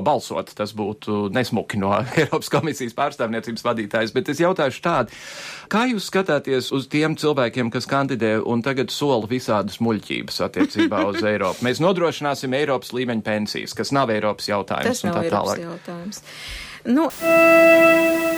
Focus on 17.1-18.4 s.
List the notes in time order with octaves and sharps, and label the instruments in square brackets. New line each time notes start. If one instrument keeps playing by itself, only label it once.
[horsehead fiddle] E4 E5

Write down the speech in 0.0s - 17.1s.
balsot. Tas būtu nesmuki no Eiropas komisijas pārstāvniecības vadītājas, bet es jautāšu tādu, kā jūs skatāties uz tiem cilvēkiem, kas kandidē un tagad sola visādas muļķības attiecībā uz Eiropu? Mēs nodrošināsim Eiropas līmeņa pensijas, kas nav Eiropas jautājums. Tas nav Eiropas tālāk. jautājums. Nu,